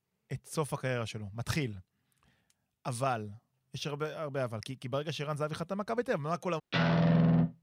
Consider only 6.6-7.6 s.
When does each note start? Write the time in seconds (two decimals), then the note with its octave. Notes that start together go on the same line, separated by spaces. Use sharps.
6.74 B1 E2